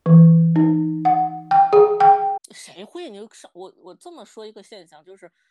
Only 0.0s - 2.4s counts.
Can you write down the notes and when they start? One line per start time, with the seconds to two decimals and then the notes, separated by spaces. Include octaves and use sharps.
0.06 E3
0.56 D#4
1.05 F#5
1.51 G5
1.73 G#4
2.00 G5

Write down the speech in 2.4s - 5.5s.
谁会？你上我我这么说一个现象就是。